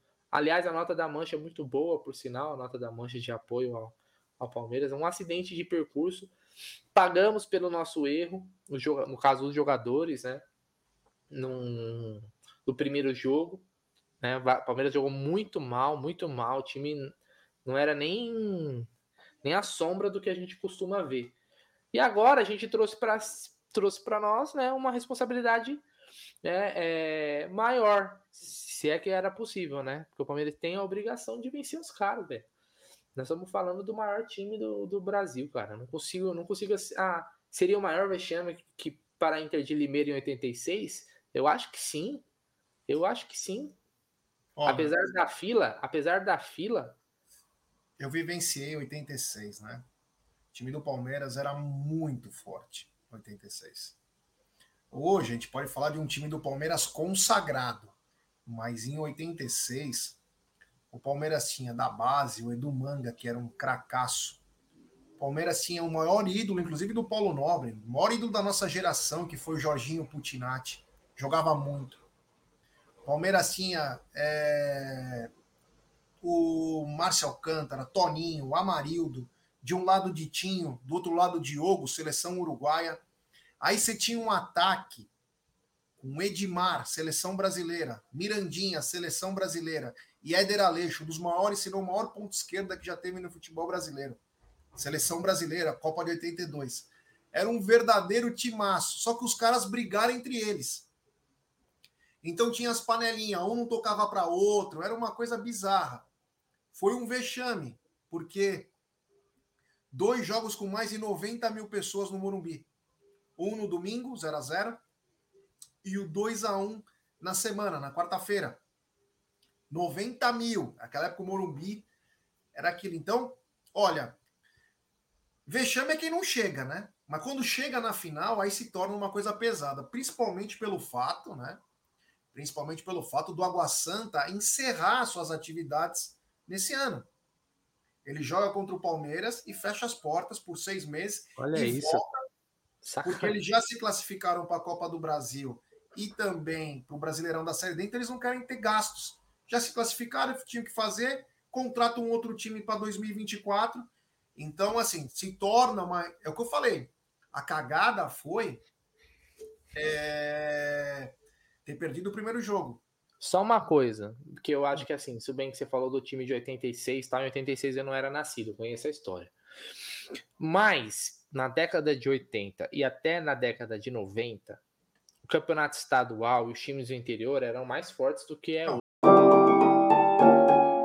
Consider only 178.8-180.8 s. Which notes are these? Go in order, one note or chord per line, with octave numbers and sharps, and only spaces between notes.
G3 C4 E4 D6
D#6
D6
C#6
D#6
A5
A#3 C#4 F4 G#5
G#5